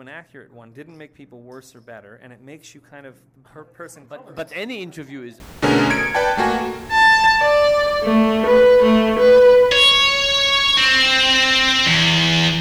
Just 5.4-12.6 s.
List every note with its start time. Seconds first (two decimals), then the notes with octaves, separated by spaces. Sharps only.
5.62 B2 D3 A3 C#4 G#4 A#4
5.90 G#6 C#7 D7
6.14 B4 D5 G5 A5
6.37 A3 A#3 F#4 G#5
6.92 A5
7.41 D5
8.03 A3
8.46 B4
8.82 A3
9.19 B4
9.72 C#5
10.78 C4
11.86 E2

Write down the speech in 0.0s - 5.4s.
an accurate one didn't make people worse or better, and it makes you kind of per person. but but any interview is